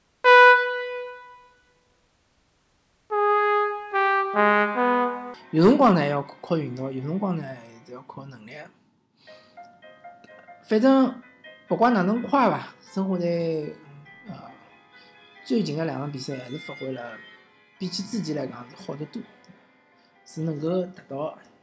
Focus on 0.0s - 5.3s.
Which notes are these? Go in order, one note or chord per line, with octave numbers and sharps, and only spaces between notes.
B4
G#4
G4
G#3
B3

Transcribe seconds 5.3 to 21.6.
有辰光呢要靠运道，有辰光呢是要靠能力。反正不管哪能快吧，生活在呃最近的两场比赛还是发挥了比起之前来讲是好得多。是能够达到